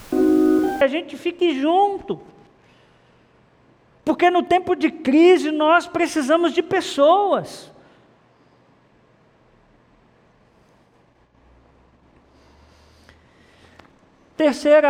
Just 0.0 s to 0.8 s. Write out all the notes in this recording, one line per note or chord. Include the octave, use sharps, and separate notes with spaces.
C4 D#4 F#4
G5